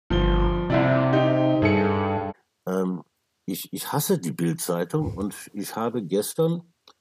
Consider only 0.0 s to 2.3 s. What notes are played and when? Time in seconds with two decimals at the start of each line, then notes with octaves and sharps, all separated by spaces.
0.10 G1 F3 G7
0.70 C2 C3 E4 D5
1.13 D#4 G4
1.62 G2 G#4 A4 C#7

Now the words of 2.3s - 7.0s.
Ähm, ich, ich hasse die Bildzeitung und ich habe gestern